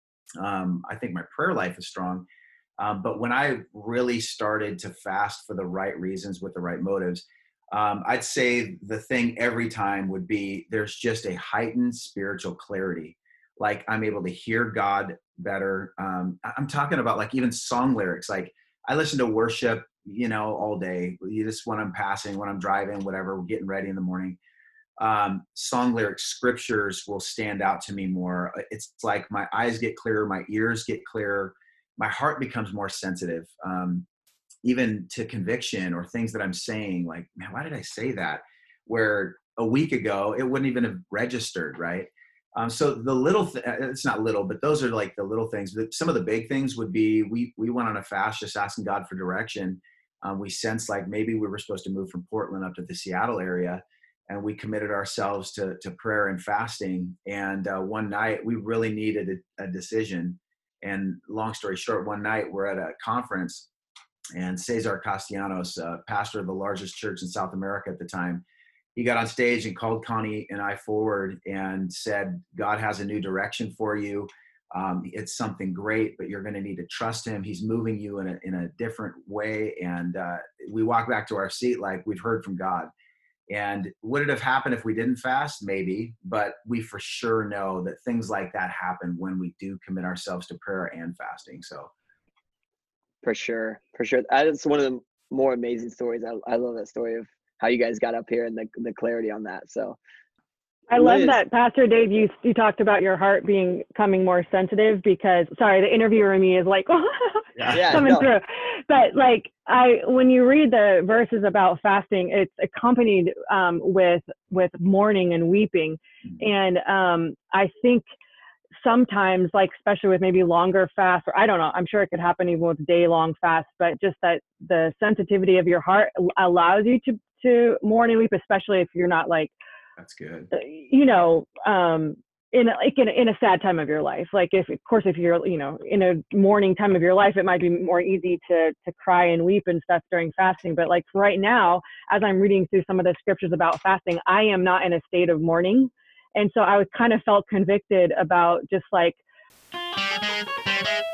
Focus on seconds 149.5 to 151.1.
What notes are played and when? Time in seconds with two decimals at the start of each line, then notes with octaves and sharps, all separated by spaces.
149.74 F4
149.92 G4
149.98 G3
150.11 G#4
150.23 G#3
150.29 A#4
150.48 C#5
150.58 A#4
150.66 G3 C5
150.76 C#5
150.84 G#3 E5